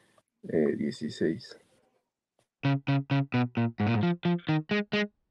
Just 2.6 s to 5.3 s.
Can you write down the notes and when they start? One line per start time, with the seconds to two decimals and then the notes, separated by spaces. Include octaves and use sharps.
2.65 C#3
2.88 C#3
3.11 C#3
3.34 B2
3.57 A#2
3.80 G#2
3.87 A#2
3.94 G#2
4.03 F3
4.25 F3
4.49 D#3
4.71 G#3
4.93 G#3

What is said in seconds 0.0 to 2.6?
16. Eh,